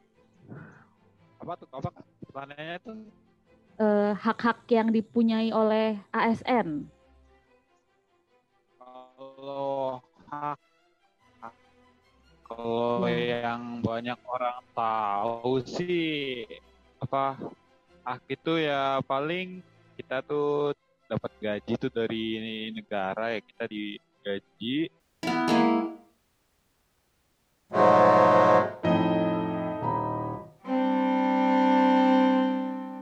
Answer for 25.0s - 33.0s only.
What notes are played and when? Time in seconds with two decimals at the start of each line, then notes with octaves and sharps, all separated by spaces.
25.23 B3 E4
25.48 G#3 A#3 E4
27.72 G#2 B2 F3 F#3 G#3 A3
28.83 F2 A2 D#4 E4 A4 D#5
29.81 D#1 A#5 B5
30.64 G3 C4 D4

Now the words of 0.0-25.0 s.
apa tuh apa pertanyaannya itu Eh, hak-hak yang dipunyai oleh ASN. kalau hak kalau Ya. yang banyak orang tahu sih apa hak itu ya paling kita tuh dapat gaji tuh dari negara ya kita digaji